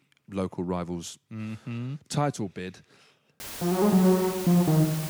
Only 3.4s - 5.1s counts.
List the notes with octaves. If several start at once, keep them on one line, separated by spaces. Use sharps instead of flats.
F3
F#3
G#3
F#3
F3
D#3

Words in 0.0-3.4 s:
local rivals' Mm-hmm. title bid.